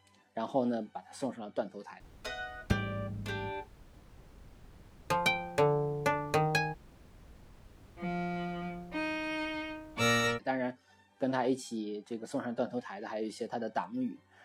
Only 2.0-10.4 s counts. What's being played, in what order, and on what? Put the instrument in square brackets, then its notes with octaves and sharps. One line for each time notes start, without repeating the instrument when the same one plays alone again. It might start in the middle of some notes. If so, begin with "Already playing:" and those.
[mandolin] B4 D#5 F#5
[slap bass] A1 G#2 G3 [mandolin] G4 D5
[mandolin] D4 G4
[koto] F3
G5
D3
D4
D#3
G#5
[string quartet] F3
D#4
A#2 A#4 D5 E6 A#6